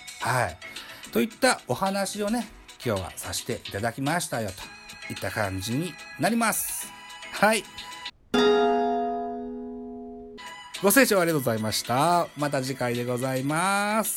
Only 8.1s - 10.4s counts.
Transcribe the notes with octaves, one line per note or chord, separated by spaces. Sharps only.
B3 G#4 F5 F#5 A#5